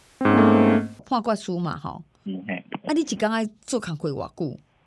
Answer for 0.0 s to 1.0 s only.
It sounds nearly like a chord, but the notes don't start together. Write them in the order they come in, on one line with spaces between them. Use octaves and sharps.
C4 G#2 C#4 A#3 A3